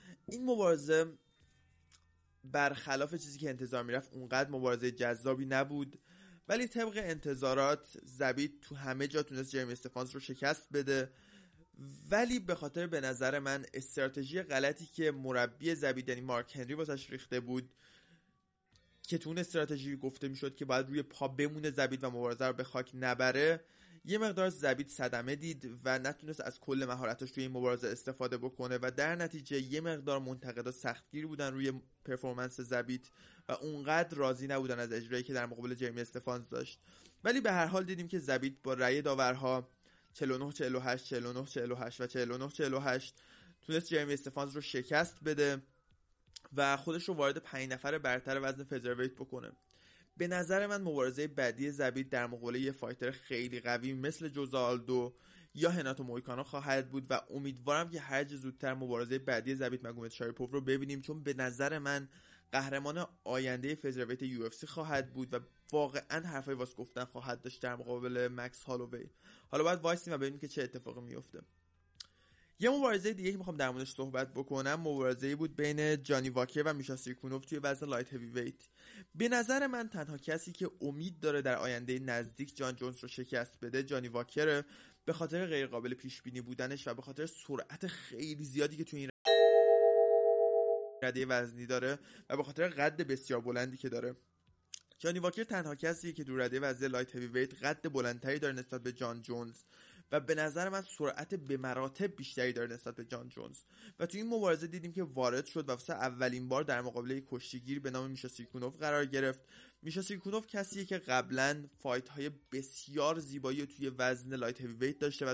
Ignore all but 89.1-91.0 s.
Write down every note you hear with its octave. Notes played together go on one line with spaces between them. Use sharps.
G#4 A#4 E5 G5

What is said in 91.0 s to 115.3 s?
رده وزنی داره و به خاطر قد بسیار بلندی که داره. جانی واکر تنها کسی که تو رده وزن light heavyweight قد بلندتری داره نسبت به جان جونز. و به نظر من سرعت به مراتب بیشتری داره نسبت به جان جونز. و تو این مبارزه دیدیم که وارد شد و واسه اولین بار در مقابل یه کشتیگیر به نام میشا سیرکونوف قرار گرفت. میشا سیرکونوف کسیه که قبلا fight های بسیار زیبایی توی وزن light heavy داشته و